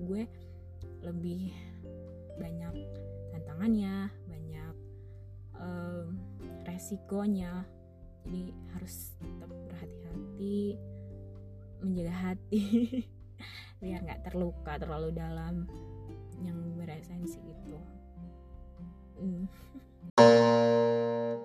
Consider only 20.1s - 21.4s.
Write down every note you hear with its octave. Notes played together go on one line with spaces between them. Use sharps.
A#2